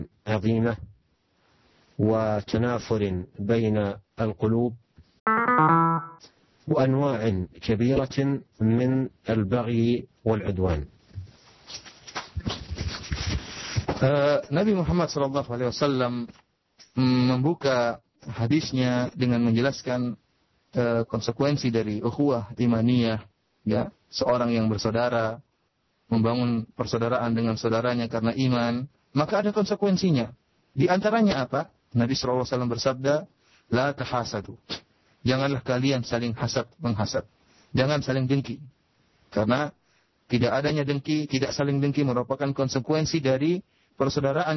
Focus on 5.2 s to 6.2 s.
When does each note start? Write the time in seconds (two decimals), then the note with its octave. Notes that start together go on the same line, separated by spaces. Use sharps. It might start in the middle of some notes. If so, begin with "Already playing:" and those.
5.27 A3
5.37 A#3
5.48 B3
5.58 D#3
5.69 E3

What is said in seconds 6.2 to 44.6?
وانواع كبيره من البغي والعدوان. Nabi Muhammad SAW membuka hadisnya dengan menjelaskan uh, konsekuensi dari ukhuwah imaniyah, ya seorang yang bersaudara membangun persaudaraan dengan saudaranya karena iman, maka ada konsekuensinya. Di antaranya apa? Nabi SAW bersabda, La tahasadu. Janganlah kalian saling hasad menghasad. Jangan saling dengki. Karena tidak adanya dengki, tidak saling dengki merupakan konsekuensi dari persaudaraan